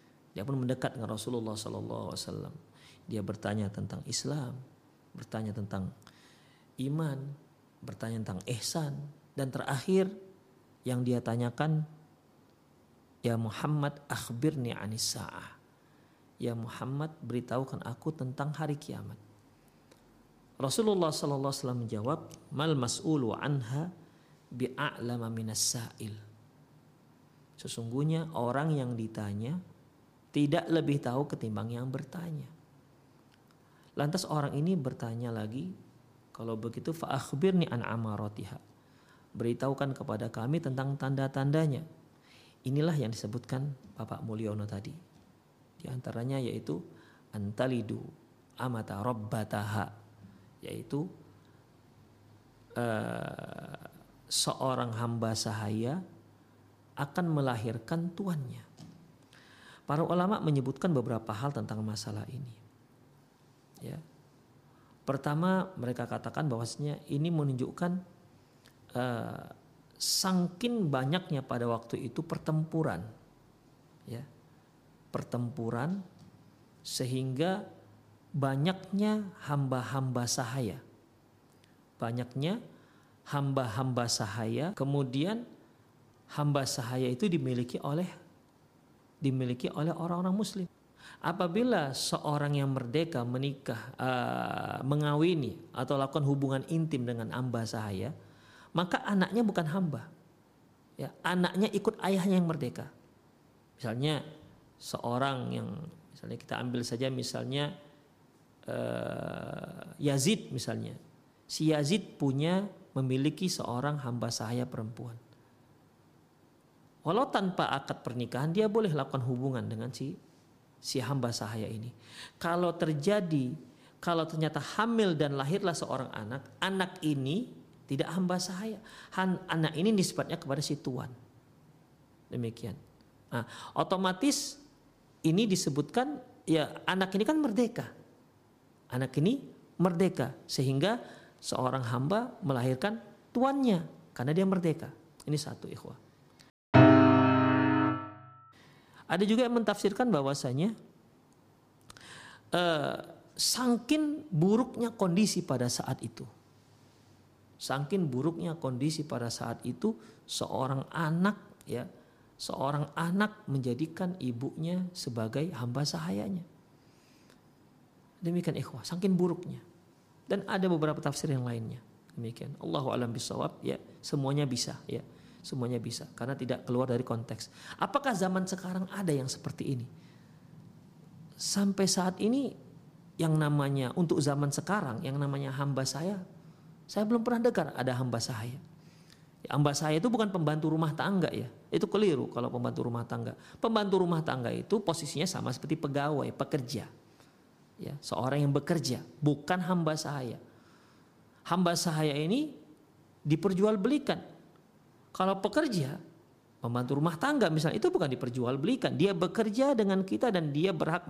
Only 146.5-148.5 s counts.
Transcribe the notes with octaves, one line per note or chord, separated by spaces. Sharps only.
G#2 C3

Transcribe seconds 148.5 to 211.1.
Ada juga yang mentafsirkan bahwasanya uh, sangkin buruknya kondisi pada saat itu. Sangkin buruknya kondisi pada saat itu seorang anak ya, seorang anak menjadikan ibunya sebagai hamba sahayanya. Demikian ikhwah, saking buruknya. Dan ada beberapa tafsir yang lainnya. Demikian. Allahu alam bisawab ya, semuanya bisa ya. Semuanya bisa karena tidak keluar dari konteks. Apakah zaman sekarang ada yang seperti ini? Sampai saat ini yang namanya untuk zaman sekarang yang namanya hamba saya saya belum pernah dengar ada hamba saya. Ya, hamba saya itu bukan pembantu rumah tangga ya. Itu keliru kalau pembantu rumah tangga. Pembantu rumah tangga itu posisinya sama seperti pegawai, pekerja ya seorang yang bekerja bukan hamba sahaya hamba sahaya ini diperjualbelikan kalau pekerja membantu rumah tangga misalnya itu bukan diperjualbelikan dia bekerja dengan kita dan dia berhak